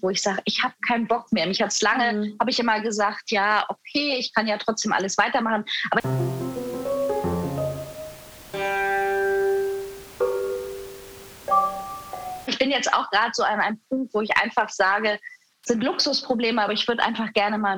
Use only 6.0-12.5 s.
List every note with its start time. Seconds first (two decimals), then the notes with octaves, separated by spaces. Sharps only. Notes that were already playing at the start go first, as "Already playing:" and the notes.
6.04 C3
6.18 F3
6.41 C4
6.56 B3
6.73 C4
6.85 C#5
7.09 G#4
7.24 F2
7.44 C#3
7.58 D#5
8.54 G3
10.20 G4 A4 B4 D5 A#5 C#6
11.48 D5 G5 D6
12.13 F#5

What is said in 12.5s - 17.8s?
ich bin jetzt auch gerade so an einem Punkt, wo ich einfach sage, sind Luxusprobleme, aber ich würde einfach gerne mal